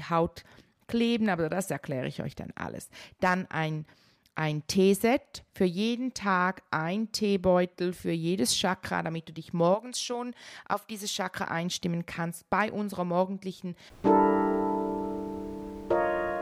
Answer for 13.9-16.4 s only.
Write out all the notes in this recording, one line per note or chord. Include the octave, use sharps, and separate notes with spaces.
G3 D4 E4 A4 A#4
F4 A#4 C#5 D#5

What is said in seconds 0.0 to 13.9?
Haut kleben, aber das erkläre ich euch dann alles. Dann ein ein Teeset für jeden Tag, ein Teebeutel für jedes Chakra, damit du dich morgens schon auf dieses Chakra einstimmen kannst. Bei unserer morgendlichen